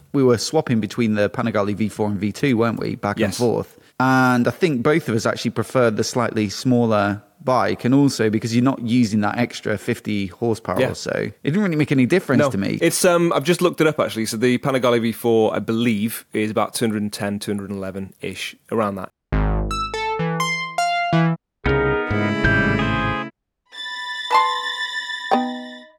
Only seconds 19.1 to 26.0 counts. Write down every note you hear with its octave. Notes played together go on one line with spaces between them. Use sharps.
G#1
E6
A4
E3
C6
F5
E3
C2 C#3 B3 D#4 G#4 A#4
G#2 C#3 G#3 A3 E4
G#1 A2 C3 G3 G6
G#4 C5
B5 A6 A#6
B4 A5 C6
B3 D#4 G5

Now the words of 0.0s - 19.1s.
We were swapping between the Panigale V4 and V2, weren't we? Back yes. and forth. And I think both of us actually preferred the slightly smaller bike and also because you're not using that extra 50 horsepower yeah. or so. It didn't really make any difference no, to me. It's um i've just looked it up actually. So the panigale v4 i believe is about 210 211 ish around that.